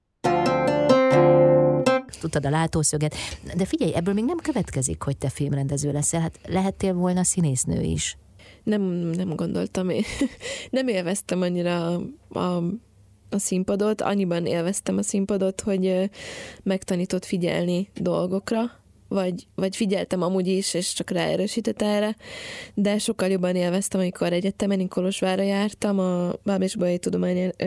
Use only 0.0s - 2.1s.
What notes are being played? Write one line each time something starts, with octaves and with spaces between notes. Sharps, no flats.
D2 D3 F3 F4
C4
D4
C4
D2 D3 F3
C4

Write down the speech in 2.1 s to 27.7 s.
Tudtad a látószöget. De figyelj, ebből még nem következik, hogy te filmrendező leszel, hát lehettél volna színésznő is. Nem, nem gondoltam én. Nem élveztem annyira a, a a színpadot, annyiban élveztem a színpadot, hogy megtanított figyelni dolgokra, vagy, vagy figyeltem amúgy is, és csak ráerősített erre, de sokkal jobban élveztem, amikor egyetemen, én Kolozsvára jártam, a Báb és Bajai Tudomány,